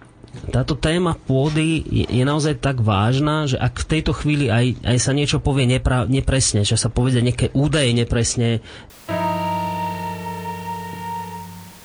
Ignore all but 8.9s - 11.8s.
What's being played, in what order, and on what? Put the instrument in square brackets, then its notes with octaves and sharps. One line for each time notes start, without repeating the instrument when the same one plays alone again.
[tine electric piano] G2 F3 F#3 [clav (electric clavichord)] D#4 E4 [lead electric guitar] A4 A#4 [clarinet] A#5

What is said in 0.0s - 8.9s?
táto téma pôdy je, je naozaj tak vážna, že ak v tejto chvíli aj, aj sa niečo povie nepra, nepresne, že sa povie nejaké údaje nepresne,